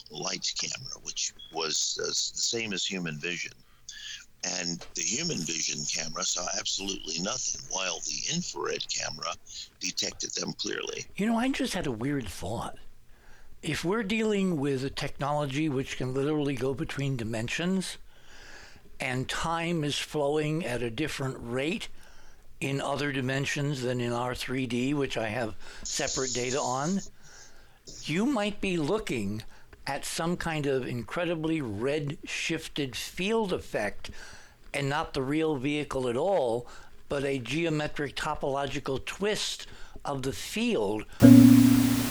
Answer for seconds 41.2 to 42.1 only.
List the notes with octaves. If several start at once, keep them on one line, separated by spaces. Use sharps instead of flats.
A#2 A#3 B3 C#4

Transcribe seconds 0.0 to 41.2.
light camera, which was uh, the same as human vision. And the human vision camera saw absolutely nothing, while the infrared camera detected them clearly. You know, I just had a weird thought. If we're dealing with a technology which can literally go between dimensions, and time is flowing at a different rate in other dimensions than in our 3D, which I have separate data on, you might be looking at some kind of incredibly red shifted field effect and not the real vehicle at all, but a geometric topological twist of the field